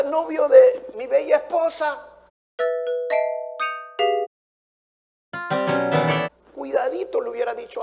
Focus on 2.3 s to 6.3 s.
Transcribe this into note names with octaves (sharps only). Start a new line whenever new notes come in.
B4 E5 E6 A6
B4
D#5 E5 A5 C7 D7
D#6 G6 C#7 D#7 F7
G4 G#4 B4 F5 B6 C7
F4
G3 C4 G4
B2 F#3 G3 C#4
A#2 D#3 E3 B3 E5 A5
E4 A4 C#5 D5 E5 G5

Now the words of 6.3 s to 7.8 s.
cuidadito le hubiera dicho